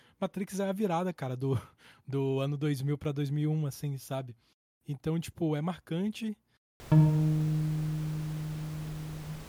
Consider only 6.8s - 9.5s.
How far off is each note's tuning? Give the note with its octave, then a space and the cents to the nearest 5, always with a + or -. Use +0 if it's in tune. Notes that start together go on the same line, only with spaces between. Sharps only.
D#3 -15